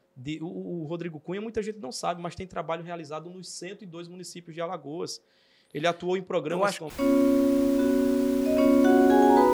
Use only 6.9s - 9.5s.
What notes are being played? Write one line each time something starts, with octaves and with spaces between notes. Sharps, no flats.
B3 C#4 F4 C#5
B3 F#4
D#5
B3 C#4 F4 C#5
F#4 F#5
G#4 G#5
G#5
A#5
D#4 F#4 B4 B5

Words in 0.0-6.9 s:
De, o, o, Rodrigo Cunha, muita gente não sabe, mas tem trabalho realizado nos 102 municípios de Alagoas. Ele atuou em programas. Eu acho como...